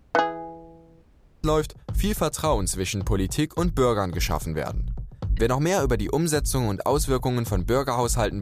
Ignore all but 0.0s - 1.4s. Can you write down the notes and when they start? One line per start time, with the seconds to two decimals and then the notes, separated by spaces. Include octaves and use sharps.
0.15 E3 G#4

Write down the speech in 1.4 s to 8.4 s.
läuft, viel Vertrauen zwischen Politik und Bürgern geschaffen werden. Wer noch mehr über die Umsetzung und Auswirkungen von Bürgerhaushalten